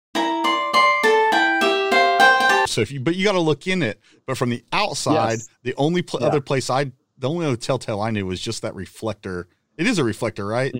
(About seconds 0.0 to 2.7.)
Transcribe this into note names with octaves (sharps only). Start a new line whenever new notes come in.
E4 A#5
D5 C6
D5 C6
A4 A5
E4 G5
G4 E5
C5 F5
C5 G5
G5
G4 A5